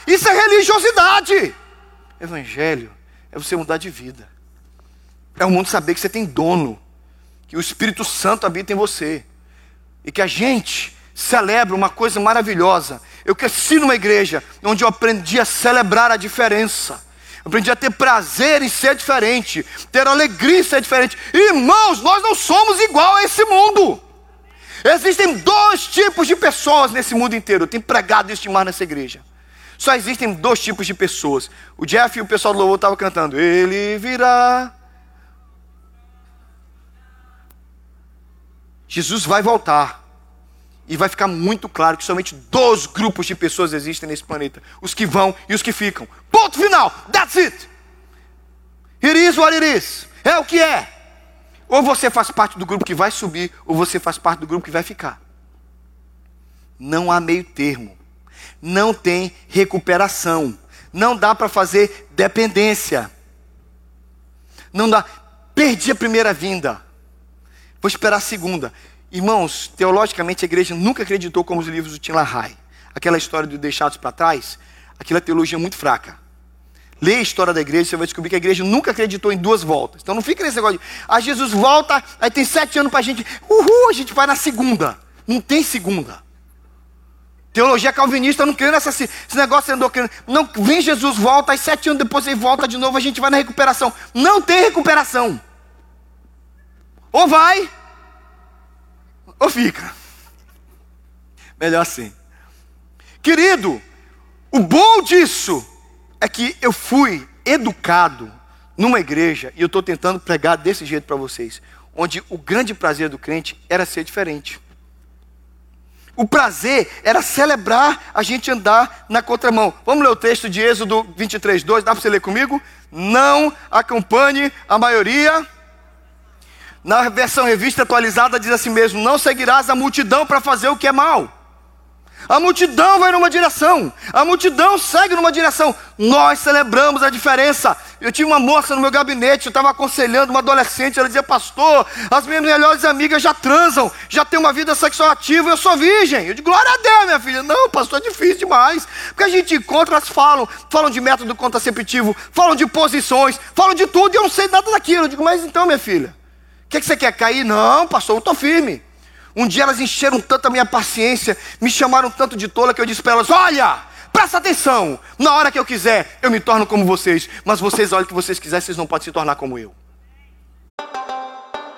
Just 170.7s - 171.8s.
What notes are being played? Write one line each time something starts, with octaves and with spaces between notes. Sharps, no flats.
D4
C4
C4
D4